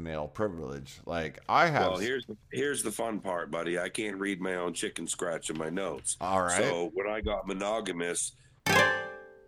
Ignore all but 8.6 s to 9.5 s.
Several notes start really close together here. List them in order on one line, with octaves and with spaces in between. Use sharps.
A4 G4 G#5 C5 D5